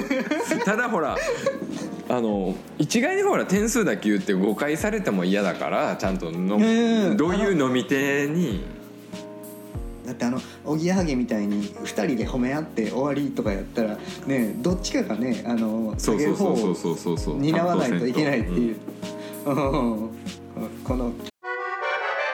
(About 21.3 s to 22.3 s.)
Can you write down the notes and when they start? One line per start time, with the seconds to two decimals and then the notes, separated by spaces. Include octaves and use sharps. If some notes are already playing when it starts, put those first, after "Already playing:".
21.44 F#4 B4
21.58 F#4 G4
21.82 A#4 C5 D5 F#5 G5 C#6
22.01 G#4 A4 C#5 E5 F#5
22.18 C5 D5 D#5 G5 A5 D6